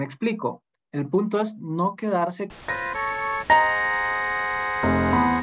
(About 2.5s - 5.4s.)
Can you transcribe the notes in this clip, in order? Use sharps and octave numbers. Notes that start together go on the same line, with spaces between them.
F4 B4 C5 A#6
A4 C#5 C#6
G#4 C5 D#5 F#5 A#5 A#6
F1
E2 B3 B5